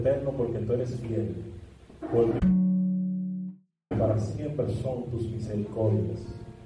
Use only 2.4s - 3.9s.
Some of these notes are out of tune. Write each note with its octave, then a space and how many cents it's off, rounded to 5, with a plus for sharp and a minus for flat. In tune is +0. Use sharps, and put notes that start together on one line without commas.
D3 +35 F#3 +0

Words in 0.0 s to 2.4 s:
eterno porque tú eres fiel, porque